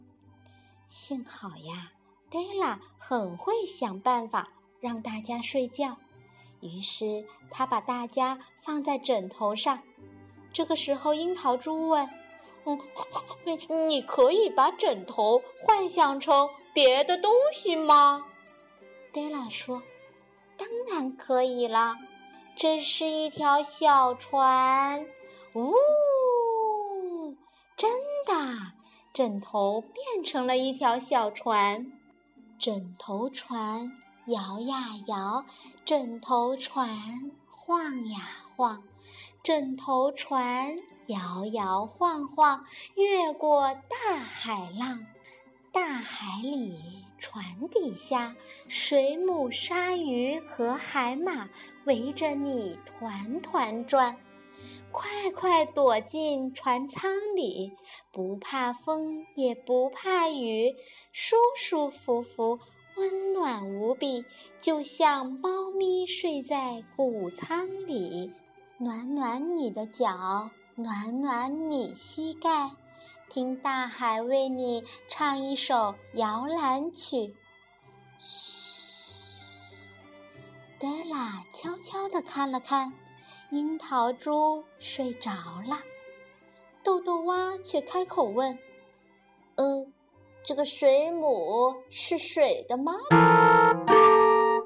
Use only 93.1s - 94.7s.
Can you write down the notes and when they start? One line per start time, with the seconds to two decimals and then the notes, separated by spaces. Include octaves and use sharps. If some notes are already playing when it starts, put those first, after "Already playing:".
93.11 E3 F3 F4 A4 A#4
93.87 A#3 G4 A4 A#5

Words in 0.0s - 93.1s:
幸好呀，黛拉很会想办法让大家睡觉。于是他把大家放在枕头上。这个时候，樱桃猪问：“嗯，你可以把枕头幻想成？”别的东西吗？黛拉说：“当然可以了，这是一条小船。”呜，真的，枕头变成了一条小船。枕头船摇呀摇，枕头船晃呀晃，枕头船摇摇晃晃，越过大海浪。大海里，船底下，水母、鲨鱼和海马围着你团团转。快快躲进船舱里，不怕风，也不怕雨，舒舒服服，温暖无比，就像猫咪睡在谷仓里，暖暖你的脚，暖暖你膝盖。听大海为你唱一首摇篮曲。嘘，黛拉悄悄地看了看，樱桃猪睡着了，豆豆蛙却开口问：“嗯，这个水母是水的妈